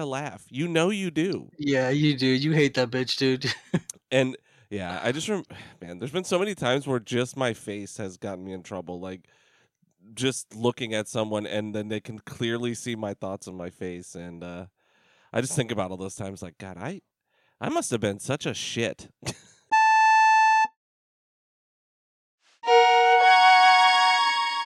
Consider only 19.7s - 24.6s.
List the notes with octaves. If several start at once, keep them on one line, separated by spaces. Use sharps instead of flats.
A5
A#4 F#5
A#5 C#6 G#6